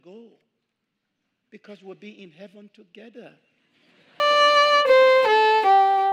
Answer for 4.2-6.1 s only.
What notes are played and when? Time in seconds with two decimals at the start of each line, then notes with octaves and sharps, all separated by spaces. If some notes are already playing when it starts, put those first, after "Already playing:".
Already playing: D5
4.88 C5
5.27 A4
5.66 G4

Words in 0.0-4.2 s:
go. Because we'll be in heaven together.